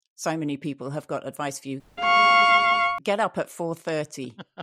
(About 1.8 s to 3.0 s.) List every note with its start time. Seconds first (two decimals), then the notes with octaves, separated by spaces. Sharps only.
2.01 F5 C#6